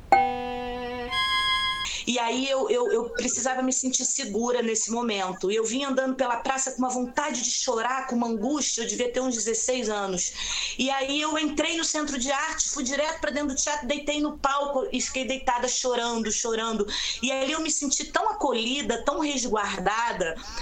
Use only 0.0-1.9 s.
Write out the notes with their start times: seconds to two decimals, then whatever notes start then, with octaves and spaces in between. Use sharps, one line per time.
0.12 B3 G5
1.10 C6 G#6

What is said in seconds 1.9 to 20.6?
E aí eu, eu, eu, precisava me sentir segura nesse momento. E eu vim andando pela praça com uma vontade de chorar, com uma angústia. Eu devia ter uns 16 anos. E aí eu entrei no Centro de Arte, fui direto para dentro do teatro, deitei no palco e fiquei deitada chorando, chorando. E ali eu me senti tão acolhida, tão resguardada,